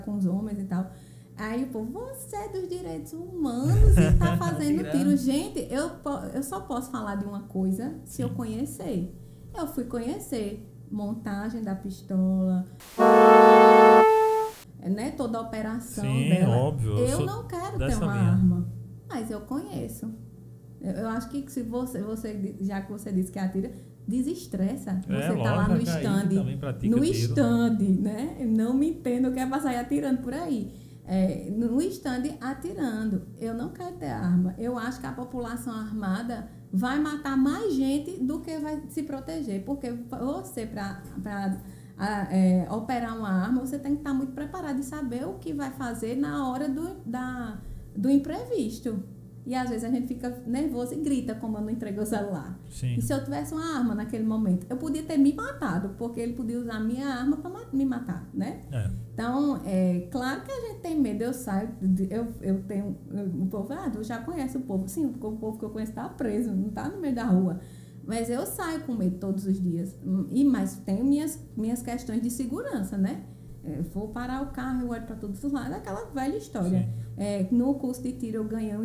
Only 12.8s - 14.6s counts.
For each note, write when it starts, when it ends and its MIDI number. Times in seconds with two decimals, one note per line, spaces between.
12.99 14.00 56
12.99 14.00 58
12.99 14.00 66
12.99 14.47 69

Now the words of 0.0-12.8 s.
com os homens e tal. Aí o povo, você é dos direitos humanos e tá fazendo tiro. Gente, eu, eu só posso falar de uma coisa se eu conhecer. Eu fui conhecer montagem da pistola,